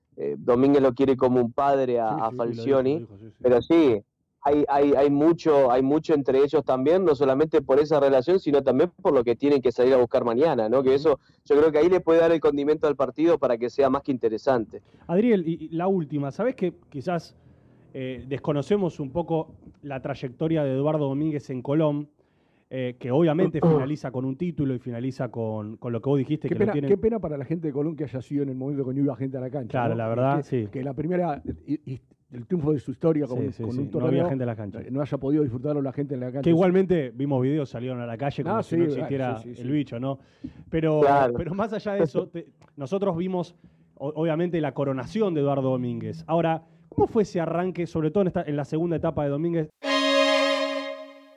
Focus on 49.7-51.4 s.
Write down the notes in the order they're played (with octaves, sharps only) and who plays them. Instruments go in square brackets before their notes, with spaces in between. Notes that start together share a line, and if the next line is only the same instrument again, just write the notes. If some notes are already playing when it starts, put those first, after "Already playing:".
[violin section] C#4 C#5 D#5 C6